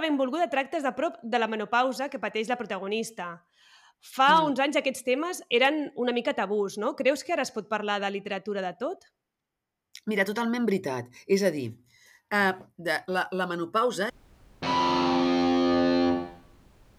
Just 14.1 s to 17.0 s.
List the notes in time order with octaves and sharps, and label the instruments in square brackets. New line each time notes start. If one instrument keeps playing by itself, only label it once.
[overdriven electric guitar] F2 B5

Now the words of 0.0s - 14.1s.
Benvolguda tractes de prop de la menopausa que pateix la protagonista. Fa mm. uns anys aquests temes eren una mica tabús, no? Creus que ara es pot parlar de literatura de tot? Mira, totalment veritat. És a dir, Eh, de, la, la menopausa